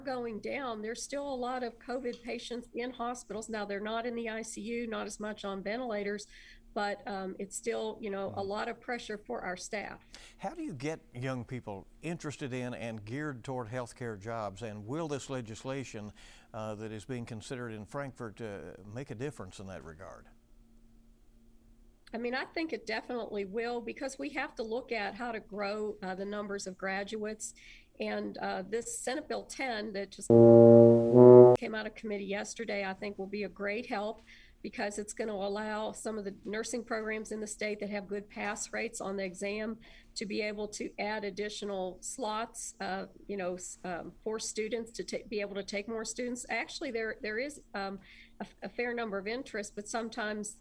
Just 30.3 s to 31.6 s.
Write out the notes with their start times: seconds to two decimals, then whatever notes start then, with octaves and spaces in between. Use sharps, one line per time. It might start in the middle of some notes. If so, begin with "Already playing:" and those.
Already playing: A#2
31.12 B2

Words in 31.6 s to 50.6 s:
came out of committee yesterday, I think will be a great help because it's going to allow some of the nursing programs in the state that have good pass rates on the exam to be able to add additional slots, uh, you know, um, for students to t- be able to take more students. Actually, there there is um, a, a fair number of interest, but sometimes,